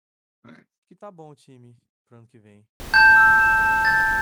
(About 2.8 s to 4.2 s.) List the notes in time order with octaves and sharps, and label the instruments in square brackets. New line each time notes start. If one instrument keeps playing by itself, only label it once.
[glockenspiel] A5 G6
E6
A5
A5
G6 A6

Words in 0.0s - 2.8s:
É. Que tá bom o time pro ano que vem.